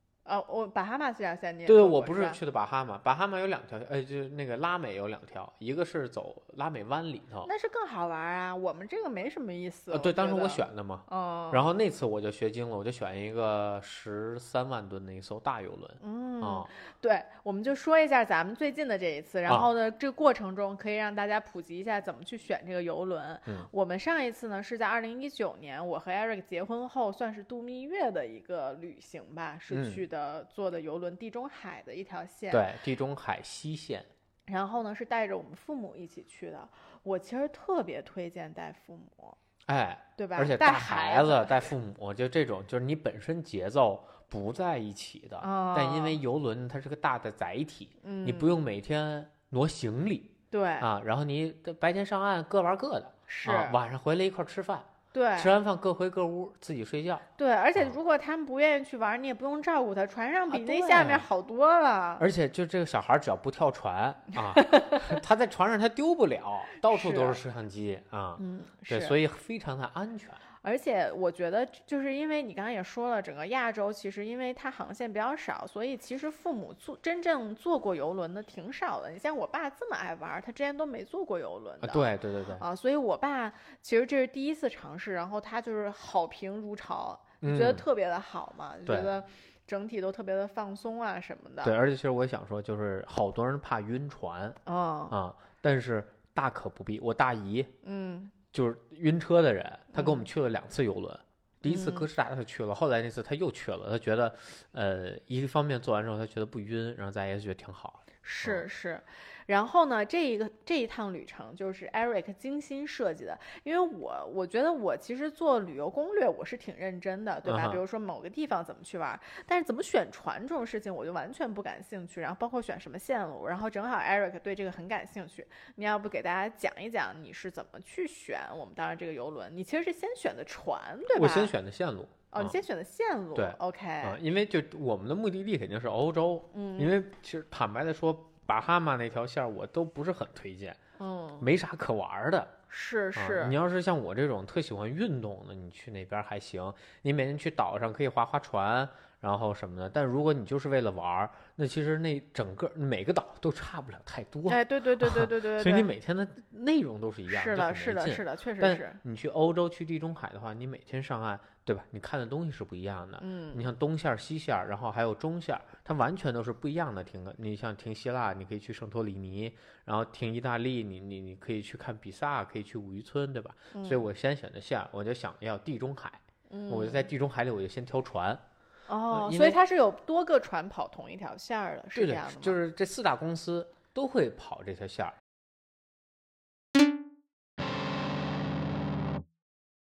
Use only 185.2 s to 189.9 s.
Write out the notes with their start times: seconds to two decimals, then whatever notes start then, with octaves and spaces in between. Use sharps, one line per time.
186.75 C#4 D4
187.59 E2 D3 G3 C#4 A4 C5